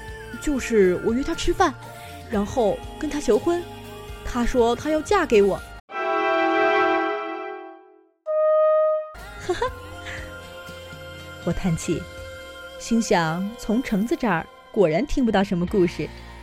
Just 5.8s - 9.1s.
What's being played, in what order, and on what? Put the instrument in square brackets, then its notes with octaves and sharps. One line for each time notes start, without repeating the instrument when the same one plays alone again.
[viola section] E4 F#4 G#4 E5 G5
[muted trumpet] D#5